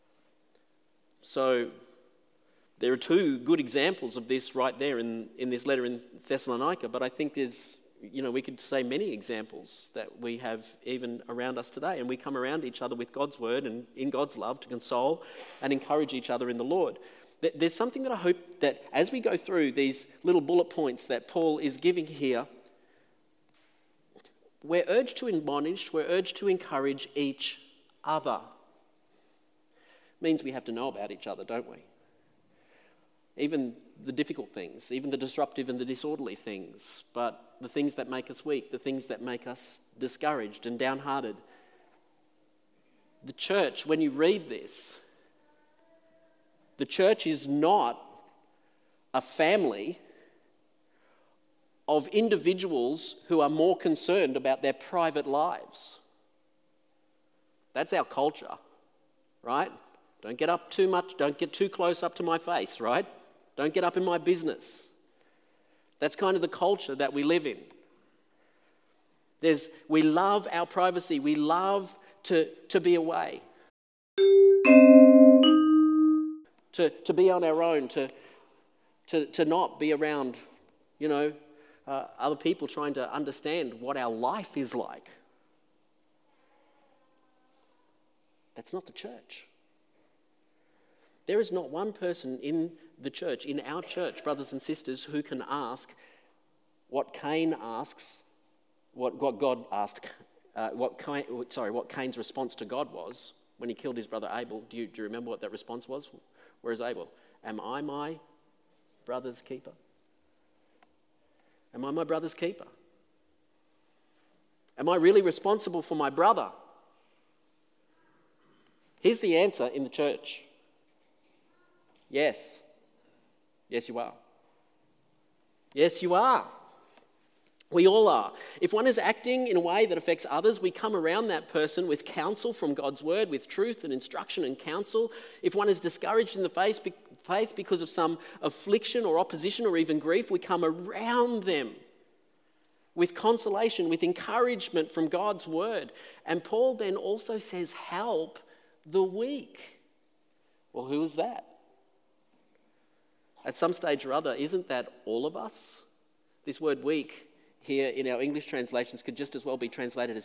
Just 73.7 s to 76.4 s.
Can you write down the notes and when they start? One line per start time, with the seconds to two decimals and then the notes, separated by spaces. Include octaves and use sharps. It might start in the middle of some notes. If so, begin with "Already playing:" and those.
74.18 G4
74.65 C4 C#4 C5 D#5
75.43 D#4